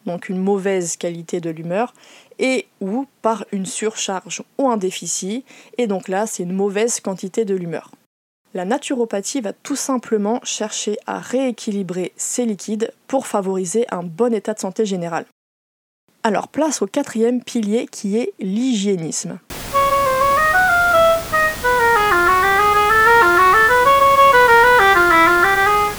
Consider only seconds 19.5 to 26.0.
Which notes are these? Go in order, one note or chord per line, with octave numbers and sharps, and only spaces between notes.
C#5
C#5
C5
C#5
D#5
F#5
F5
E5
D#5
B4
A#4
G#4
F4
F#4
G4
G#4
G#4
A4
A#4
F4
F#4
A4
B4
C#5
C#5
C#5
B4
A#4
B4
G4
F4
E4
F4
G4
G4
G#4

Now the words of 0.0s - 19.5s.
donc une mauvaise qualité de l'humeur, et ou par une surcharge ou un déficit, et donc là c'est une mauvaise quantité de l'humeur. La naturopathie va tout simplement chercher à rééquilibrer ces liquides pour favoriser un bon état de santé général. Alors place au quatrième pilier qui est l'hygiénisme.